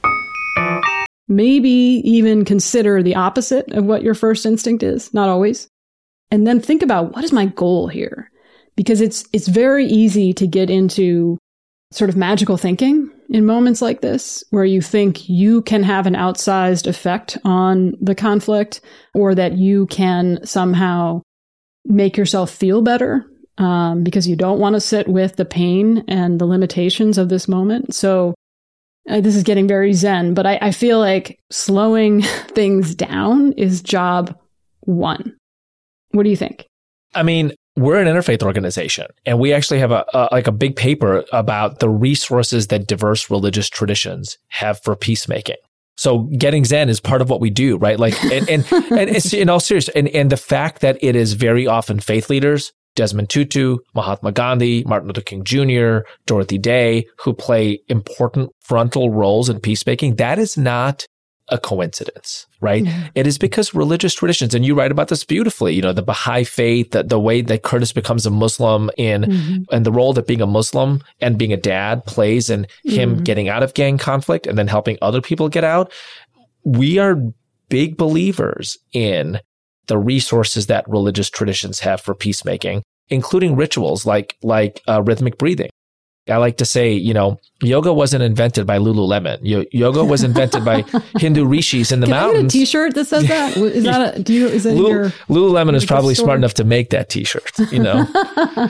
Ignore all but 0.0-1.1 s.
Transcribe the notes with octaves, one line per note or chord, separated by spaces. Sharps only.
D#6 C#7
D#7
E3 F3 D5
G4 A#5 D6 A#6 E7